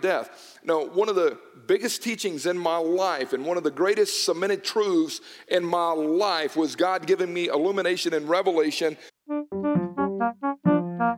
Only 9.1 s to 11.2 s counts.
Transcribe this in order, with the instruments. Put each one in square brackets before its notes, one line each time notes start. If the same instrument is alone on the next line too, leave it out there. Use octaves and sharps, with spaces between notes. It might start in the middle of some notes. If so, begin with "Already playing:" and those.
[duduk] D4
[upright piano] G3
[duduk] D4
[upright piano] F3
[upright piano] G3 [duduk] C#4
[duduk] A#3
C#4
[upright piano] F3 [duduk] D4
[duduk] A#3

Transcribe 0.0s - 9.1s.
death? Now, one of the biggest teachings in my life and one of the greatest cemented truths in my life was God giving me illumination and revelation